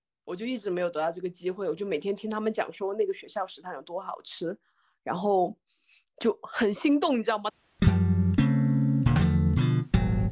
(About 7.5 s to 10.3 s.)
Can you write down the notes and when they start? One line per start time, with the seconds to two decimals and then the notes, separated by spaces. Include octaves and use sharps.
7.82 F#2 F3 G3
8.38 C#3 A3 C4 C#4
9.06 D#1 A#2 D3
9.19 E2 D3 F3 A3
9.56 B2 D3 F3
9.94 D#1 G#1 F#3